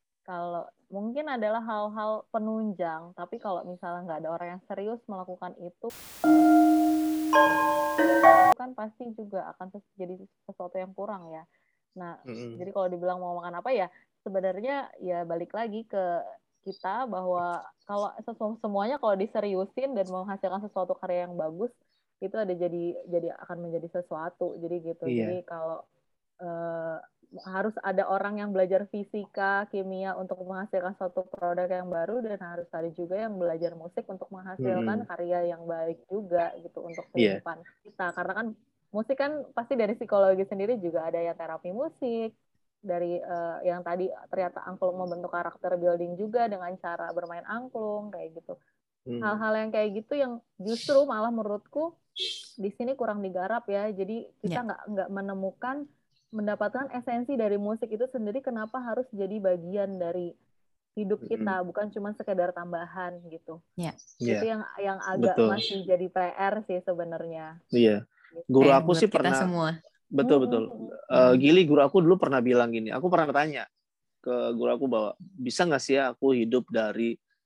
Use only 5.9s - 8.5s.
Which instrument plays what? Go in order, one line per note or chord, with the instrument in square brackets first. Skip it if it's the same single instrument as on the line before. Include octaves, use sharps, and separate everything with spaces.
[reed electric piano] D#4 F5
[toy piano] D5 A5 C6
E4 C#5 F5
[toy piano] E5 [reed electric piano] F#5 G5 C#6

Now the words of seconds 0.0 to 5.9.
kalau mungkin adalah hal-hal penunjang, tapi kalau misalnya nggak ada orang yang serius melakukan itu